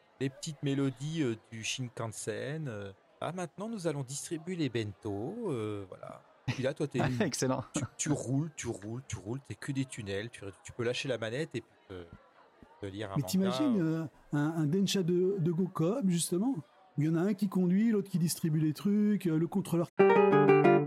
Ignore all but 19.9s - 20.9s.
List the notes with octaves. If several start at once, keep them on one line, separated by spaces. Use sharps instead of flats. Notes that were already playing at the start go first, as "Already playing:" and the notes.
G3 G4
A#4
G3 G#4
D3 G#4
D3 G4
G3 F4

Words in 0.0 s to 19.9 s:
les petites mélodies euh, du Shinkansen. euh. Ah, maintenant, nous allons distribuer les bento, euh, voilà. Puis là, toi, t'es, Excellent. tu, tu roules, tu roules, tu roules, t'es que des tunnels, tu, tu peux lâcher la manette et puis te, te lire un Mais t'imagines euh, un, un Densha de, de Go Coop, justement? Il y en a un qui conduit, l'autre qui distribue les trucs, euh, le contrôleur